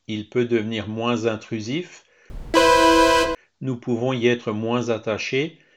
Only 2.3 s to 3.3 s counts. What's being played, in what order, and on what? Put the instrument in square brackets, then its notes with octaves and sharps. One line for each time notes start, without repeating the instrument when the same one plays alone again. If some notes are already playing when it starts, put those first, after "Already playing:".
[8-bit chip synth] E4 B4 C5